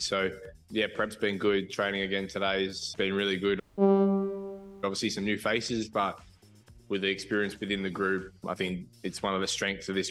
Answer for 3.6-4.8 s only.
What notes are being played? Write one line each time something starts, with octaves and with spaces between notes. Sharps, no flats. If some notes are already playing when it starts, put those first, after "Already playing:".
G3